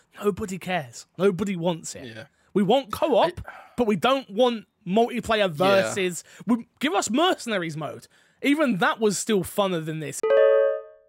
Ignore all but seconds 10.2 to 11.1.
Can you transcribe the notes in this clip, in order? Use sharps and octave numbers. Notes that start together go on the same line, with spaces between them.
A4
C#5
D#5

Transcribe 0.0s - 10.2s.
Nobody cares. Nobody wants it. Yeah. We want co-op, but we don't want multiplayer versus. We, give us mercenaries mode. Even that was still funner than this.